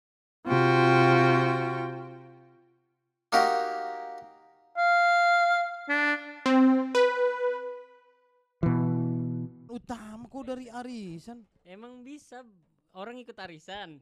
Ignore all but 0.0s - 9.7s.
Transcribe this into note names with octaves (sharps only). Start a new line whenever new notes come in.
C3 F4 F#4 G5
A#3 D#4 F#4 G4 A#4
F5
D4
C4
B4
B2 E3